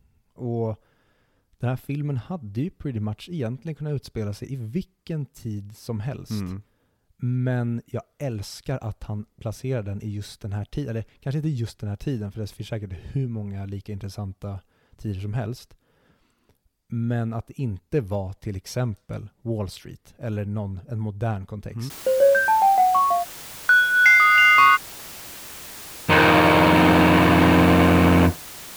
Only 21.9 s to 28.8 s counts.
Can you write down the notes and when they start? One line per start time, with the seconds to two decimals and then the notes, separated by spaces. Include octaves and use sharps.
22.06 C5
22.20 C#5
22.35 G6
22.48 A5
22.62 G5
22.78 F#5
22.95 C#6
23.10 F5
23.69 F#6
24.06 C7
24.20 D#6
24.38 F7
24.58 C#6
26.10 F2 D#3